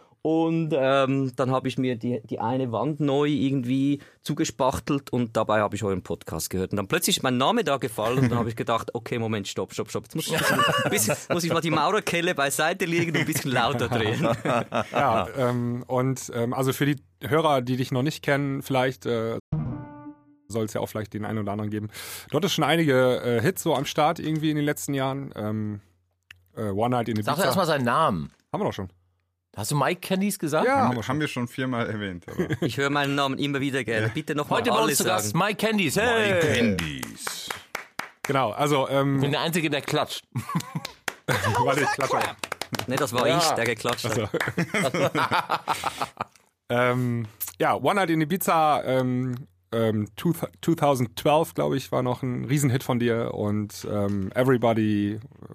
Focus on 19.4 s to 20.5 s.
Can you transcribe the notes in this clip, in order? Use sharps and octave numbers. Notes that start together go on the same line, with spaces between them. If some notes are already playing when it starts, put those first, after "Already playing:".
D#3
A#3
B2
D4